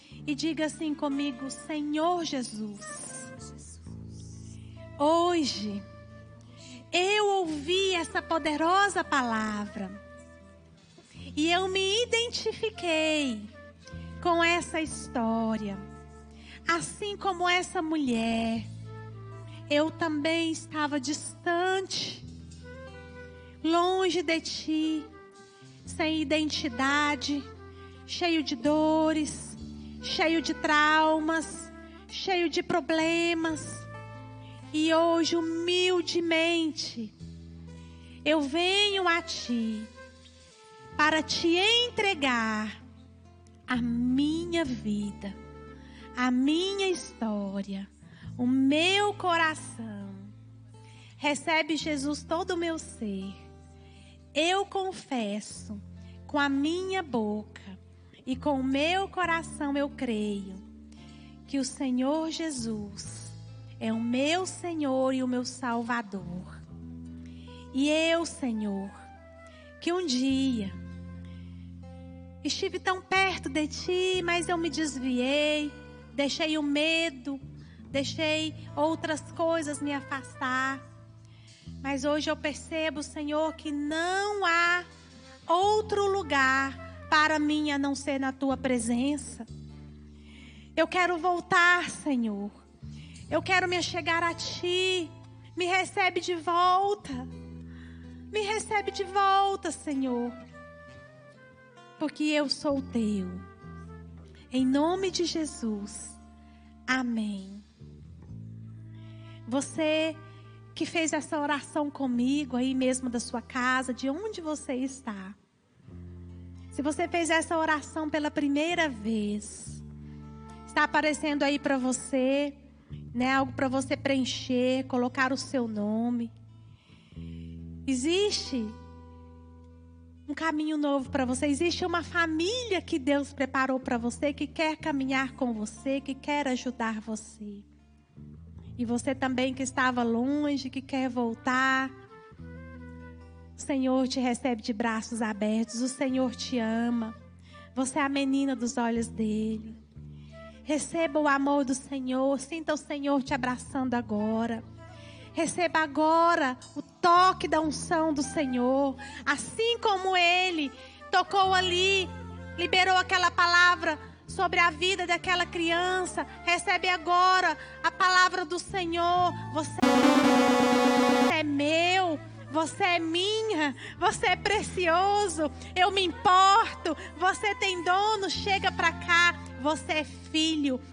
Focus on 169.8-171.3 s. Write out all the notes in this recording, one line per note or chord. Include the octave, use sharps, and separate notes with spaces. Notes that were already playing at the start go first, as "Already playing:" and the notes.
B3 C#4
C4 D4
B3 C#4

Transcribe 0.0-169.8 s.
e diga assim comigo: Senhor Jesus, hoje eu ouvi essa poderosa palavra e eu me identifiquei com essa história. Assim como essa mulher, eu também estava distante, longe de ti, sem identidade, cheio de dores, cheio de traumas, cheio de problemas. E hoje, humildemente, eu venho a ti para te entregar a minha vida, a minha história, o meu coração. Recebe, Jesus, todo o meu ser. Eu confesso com a minha boca e com o meu coração eu creio que o Senhor Jesus é o meu Senhor e o meu Salvador. E eu, Senhor, que um dia Estive tão perto de ti, mas eu me desviei, deixei o medo, deixei outras coisas me afastar. Mas hoje eu percebo, Senhor, que não há outro lugar para mim a não ser na tua presença. Eu quero voltar, Senhor. Eu quero me chegar a ti. Me recebe de volta. Me recebe de volta, Senhor porque eu sou teu. Em nome de Jesus. Amém. Você que fez essa oração comigo aí mesmo da sua casa, de onde você está. Se você fez essa oração pela primeira vez, está aparecendo aí para você, né, algo para você preencher, colocar o seu nome. Existe um caminho novo para você. Existe uma família que Deus preparou para você, que quer caminhar com você, que quer ajudar você. E você também que estava longe, que quer voltar. O Senhor te recebe de braços abertos. O Senhor te ama. Você é a menina dos olhos dele. Receba o amor do Senhor. Sinta o Senhor te abraçando agora. Receba agora o toque da unção do Senhor. Assim como ele tocou ali, liberou aquela palavra sobre a vida daquela criança. Recebe agora a palavra do Senhor. Você